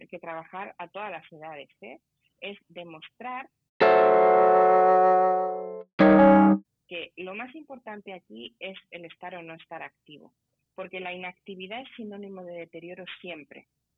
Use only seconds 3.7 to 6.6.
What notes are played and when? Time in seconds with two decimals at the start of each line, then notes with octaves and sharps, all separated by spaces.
3.81 F#3 A4 C5 E5
6.00 D#3 G3 D#4 C#5
6.18 C#4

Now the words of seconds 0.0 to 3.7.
que trabajar a todas las edades, ¿eh? es demostrar